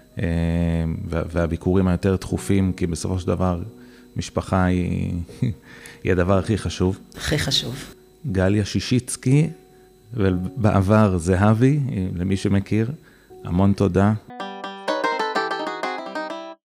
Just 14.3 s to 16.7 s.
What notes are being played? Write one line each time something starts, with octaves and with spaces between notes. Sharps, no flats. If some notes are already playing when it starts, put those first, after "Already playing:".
Already playing: B3
G3
G3
D#4 B4 C#5
A#4 C5
C4
A4 B4
E3 G4 A4
G4 A4
D#4
F#4 G#4
C4 F#4 G#4
E4
G3
D#4
G3 E4